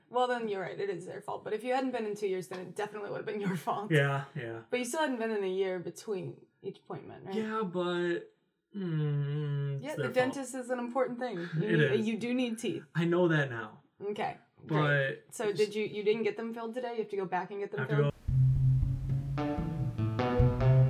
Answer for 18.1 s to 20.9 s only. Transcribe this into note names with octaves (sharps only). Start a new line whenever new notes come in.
C3
C3
C#3
C#3
D3
E3
A#2
A2
B2
B2
C3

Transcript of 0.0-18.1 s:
Well, then you're right. It is their fault. But if you hadn't been in two years, then it definitely would have been your fault. Yeah, yeah. But you still hadn't been in a year between each appointment, right? Yeah, but mm, Yeah. The fault. dentist is an important thing. You, It need, is. you do need teeth. I know that now, Okay. but. So did you? You didn't get them filled today. You have to go back and get I them have to filled.